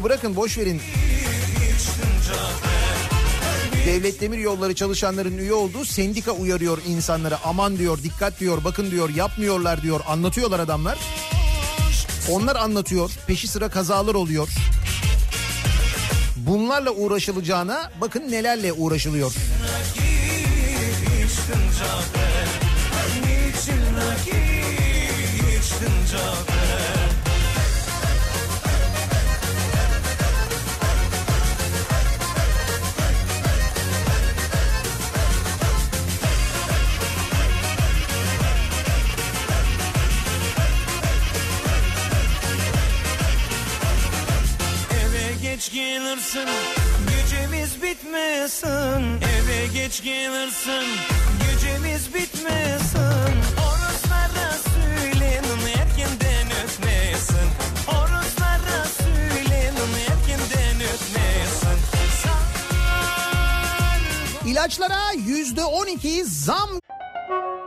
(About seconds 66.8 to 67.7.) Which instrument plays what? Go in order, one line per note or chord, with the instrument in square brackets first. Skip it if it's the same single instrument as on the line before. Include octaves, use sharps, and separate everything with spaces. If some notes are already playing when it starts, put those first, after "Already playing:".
[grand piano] G5
F#5
F5
[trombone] F#4 [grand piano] D#5
[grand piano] C#5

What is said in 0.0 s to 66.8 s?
bırakın boş verin. Devlet Demir Yolları çalışanların üye olduğu sendika uyarıyor insanlara. Aman diyor, dikkat diyor, bakın diyor, yapmıyorlar diyor. Anlatıyorlar adamlar. Onlar anlatıyor. Peşi sıra kazalar oluyor. Bunlarla uğraşılacağına bakın nelerle uğraşılıyor. Eve gelirsin Gecemiz bitmesin Eve geç gelirsin Gecemiz bitmesin Oroslara söylenin Erkenden ötmesin Oroslara söylenin Erkenden ötmesin İlaçlara yüzde on iki zam